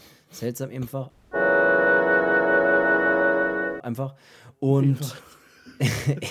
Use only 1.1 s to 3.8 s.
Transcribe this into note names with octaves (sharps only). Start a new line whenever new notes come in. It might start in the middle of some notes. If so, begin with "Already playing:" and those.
E2 A#2 C#3 E3 F#3 F#4